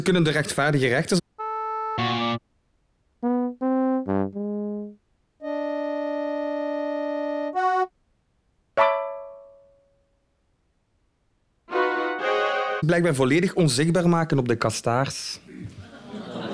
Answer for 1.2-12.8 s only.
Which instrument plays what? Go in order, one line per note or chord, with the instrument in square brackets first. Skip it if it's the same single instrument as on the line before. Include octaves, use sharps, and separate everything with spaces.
[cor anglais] A4
[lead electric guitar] A#2 [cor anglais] F#4
[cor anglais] D5
[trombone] B3
C4
G2
G#3
[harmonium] D4 D#5
[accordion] F#4
[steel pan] C#5 E5 A5 B5 D6
[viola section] D#4 F4 F#4 B4 F#5
G#4 C5 C#5 D#5 F#5 G5